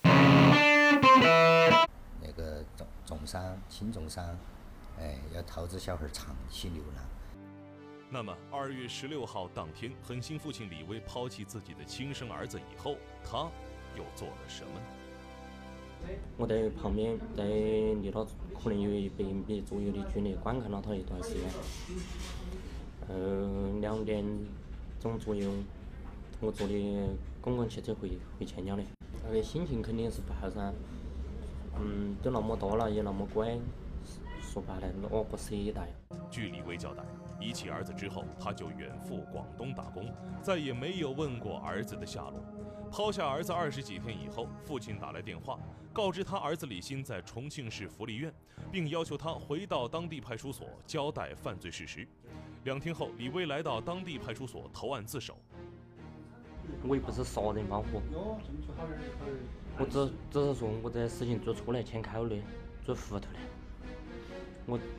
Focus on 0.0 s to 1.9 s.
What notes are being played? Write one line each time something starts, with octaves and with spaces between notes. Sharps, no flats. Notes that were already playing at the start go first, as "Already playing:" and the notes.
F2 C#3
D4
C4 C5
B4 E5
E4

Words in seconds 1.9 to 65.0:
那个重重伤、轻重伤，哎，要导致小孩儿长期流浪。那么，二月十六号当天，狠心父亲李威抛弃自己的亲生儿子以后，他又做了什么呢？我在旁边，在离他可能有一百米左右的距离观看了他一段时间。嗯，两点钟左右，我坐的公共汽车回回钱江的，那个心情肯定是不好噻。嗯，都那么大了，也那么乖，说白了，我不舍得。据李威交代，遗弃儿子之后，他就远赴广东打工，再也没有问过儿子的下落。抛下儿子二十几天以后，父亲打来电话，告知他儿子李鑫在重庆市福利院，并要求他回到当地派出所交代犯罪事实。两天后，李威来到当地派出所投案自首。我又不是杀人放火，我只只是说我这事情做错了，欠考虑，做糊涂了。我